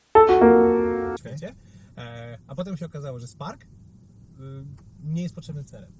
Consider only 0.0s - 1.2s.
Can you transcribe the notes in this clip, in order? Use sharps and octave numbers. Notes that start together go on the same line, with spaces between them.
A4
F#4
A#3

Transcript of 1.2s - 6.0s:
świecie, e, a potem się okazało, że Spark e, nie jest potrzebny CRM.